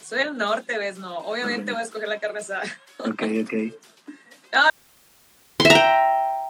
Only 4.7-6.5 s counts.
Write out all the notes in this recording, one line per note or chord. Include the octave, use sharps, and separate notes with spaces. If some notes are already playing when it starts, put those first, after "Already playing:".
C6
E5
A#5
G5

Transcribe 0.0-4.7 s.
Soy del norte, ¿ves? No, obviamente voy a escoger la carne asada. Ok, ok. No,